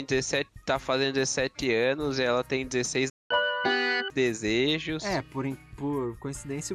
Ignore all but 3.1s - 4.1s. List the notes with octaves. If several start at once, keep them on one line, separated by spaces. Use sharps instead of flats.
B4 D5 B5 F#6
B3 G4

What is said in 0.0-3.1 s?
17. tá fazendo 17 anos e ela tem 16